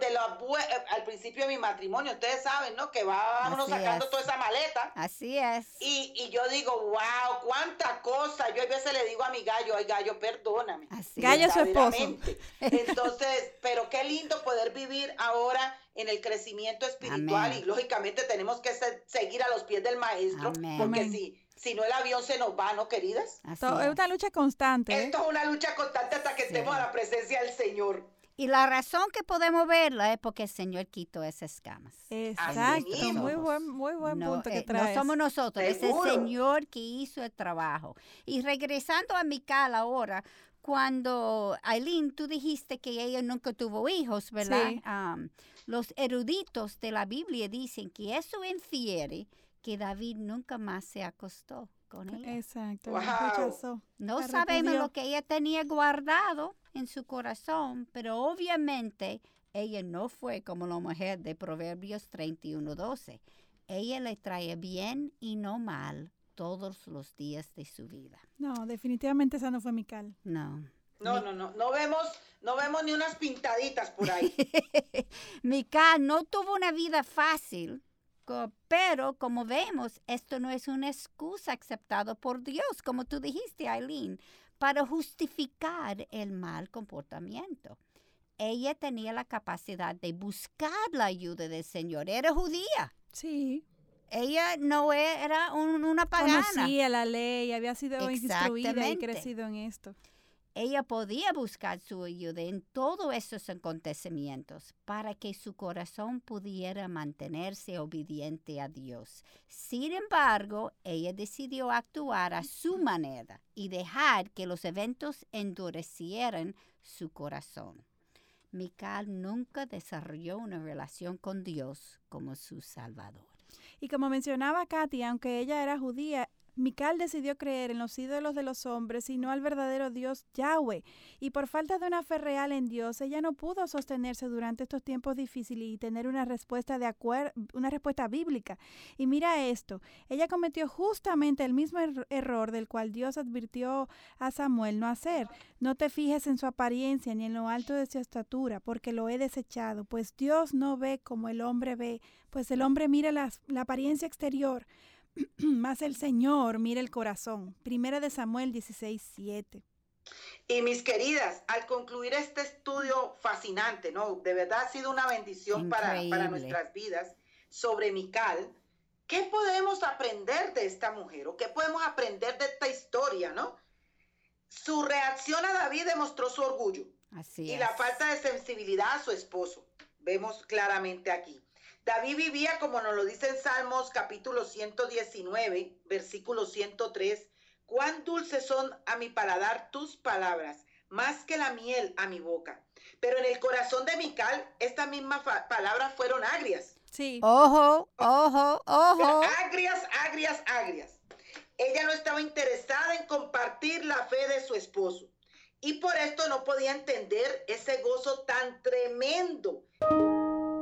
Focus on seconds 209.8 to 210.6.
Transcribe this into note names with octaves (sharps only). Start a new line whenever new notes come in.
D#5
D#4
G#4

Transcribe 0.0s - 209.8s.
de la bue- eh, al principio de mi matrimonio, ustedes saben, ¿no? Que va uno sacando es. toda esa maleta. así es. Y, y yo digo, wow, cuánta cosa. Yo a veces le digo a mi gallo, ay gallo, perdóname. Así Gallo es. su esposo. Entonces, pero qué lindo poder vivir ahora en el crecimiento espiritual y lógicamente tenemos que seguir a los pies del maestro, porque si, si no el avión se nos va, ¿no, queridas? es una lucha constante. ¿eh? Esto es una lucha constante hasta que estemos a la presencia del Señor. Y la razón que podemos verla es porque el Señor quitó esas escamas. Exacto, muy buen, muy buen punto que traes. No somos nosotros, es el Señor que hizo el trabajo. Y regresando a Mical ahora, cuando Aileen, tú dijiste que ella nunca tuvo hijos, ¿verdad? los eruditos de la Biblia dicen que eso infiere que David nunca más se acostó con ella. Exacto, No sabemos lo que ella tenía guardado en su corazón, pero obviamente ella no fue como la mujer de Proverbios 31:12. Ella le trae bien y no mal todos los días de su vida. No, definitivamente esa no fue Mical. No. No, no, no, no vemos, no vemos ni unas pintaditas por ahí. Mical no tuvo una vida fácil, pero como vemos, esto no es una excusa aceptada por Dios, como tú dijiste, Aileen, para justificar el mal comportamiento. Ella tenía la capacidad de buscar la ayuda del Señor. Era judía. Sí. Ella no era una pagana. Conocía la ley, había sido instruida y crecido en esto ella podía buscar su ayuda en todos esos acontecimientos para que su corazón pudiera mantenerse obediente a Dios. Sin embargo, ella decidió actuar a su manera y dejar que los eventos endurecieran su corazón. Mical nunca desarrolló una relación con Dios como su Salvador. Y como mencionaba Katy, aunque ella era judía, Mical decidió creer en los ídolos de los hombres y no al verdadero Dios Yahweh, y por falta de una fe real en Dios, ella no pudo sostenerse durante estos tiempos difíciles y tener una respuesta de una respuesta bíblica. Y mira esto, ella cometió justamente el mismo er-, error del cual Dios advirtió a Samuel no hacer. No te fijes en su apariencia ni en lo alto de su estatura, porque lo he desechado, pues Dios no ve como el hombre ve, pues el hombre mira la apariencia exterior más el Señor mira el corazón. Primera de Samuel 16, 7. Y mis queridas, al concluir este estudio fascinante, ¿no? De verdad ha sido una bendición para, para, nuestras vidas sobre Mical. ¿Qué podemos aprender de esta mujer o qué podemos aprender de esta historia, no? Su reacción a David demostró su orgullo Así y la falta de sensibilidad a su esposo. Vemos claramente aquí. David vivía, como nos lo dice en Salmos capítulo 119, versículo 103, cuán dulces son a mi paladar tus palabras, más que la miel a mi boca. Pero en el corazón de Mical, estas mismas palabras fueron agrias. Sí. Ojo, ojo, ojo. Agrias, agrias, agrias. Ella no estaba interesada en compartir la fe de su esposo. Y por esto no podía entender ese gozo tan tremendo